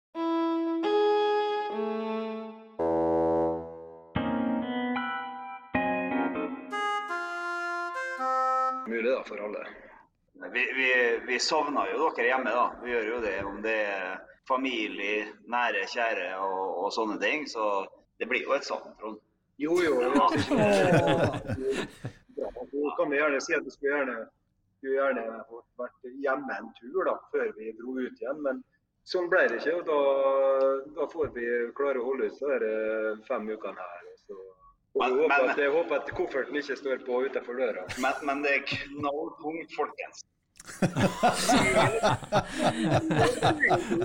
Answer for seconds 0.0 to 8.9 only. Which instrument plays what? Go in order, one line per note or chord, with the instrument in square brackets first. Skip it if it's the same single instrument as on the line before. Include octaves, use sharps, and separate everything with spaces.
[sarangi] E4
G#4
A3
[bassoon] E2
[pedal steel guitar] A#3 C4 C#4 D#4
B3
G5 B5 E6 F#6
F#3 C4 D#5 G#5
B3 C#4 F4 G4 A#4
C4 C#4 D#4 A4
[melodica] G#4
F4
C5
C4